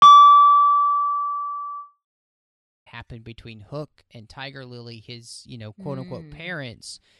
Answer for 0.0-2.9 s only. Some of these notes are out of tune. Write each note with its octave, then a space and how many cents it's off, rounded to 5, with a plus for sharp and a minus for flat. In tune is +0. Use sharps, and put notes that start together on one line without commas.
D6 -25